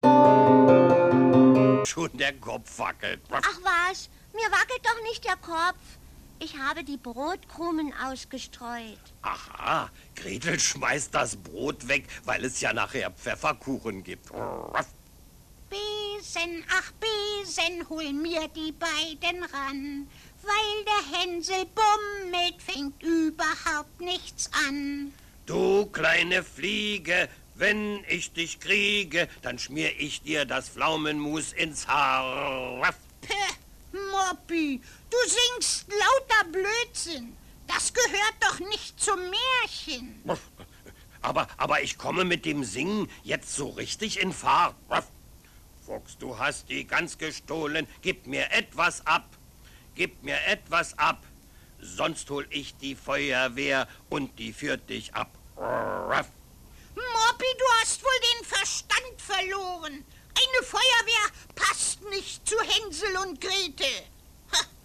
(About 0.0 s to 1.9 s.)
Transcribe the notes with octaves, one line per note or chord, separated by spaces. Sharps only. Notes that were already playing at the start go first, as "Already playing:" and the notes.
C3 D4
G#3
C3
F3
F3
C3
C3
G#3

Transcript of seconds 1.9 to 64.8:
schon der Kopf wackelt. Ach was, mir wackelt doch nicht der Kopf. Ich habe die Brotkrumen ausgestreut. Aha, Gretel schmeißt das Brot weg, weil es ja nachher Pfefferkuchen gibt. Besen, ach Besen, hol mir die beiden ran. Weil der Hänsel bummelt, fängt überhaupt nichts an. Du kleine Fliege, wenn ich dich kriege, dann schmier ich dir das Pflaumenmus ins Haar. Peh, Moppi, du singst lauter Blödsinn. Das gehört doch nicht zum Märchen. Aber, aber ich komme mit dem Singen jetzt so richtig in Fahrt. Fuchs, du hast die Gans gestohlen. Gib mir etwas ab. Gib mir etwas ab. Sonst hol ich die Feuerwehr und die führt dich ab. Moppi, du hast wohl den Verstand verloren. Eine Feuerwehr passt nicht zu Hänsel und Gretel. Ha.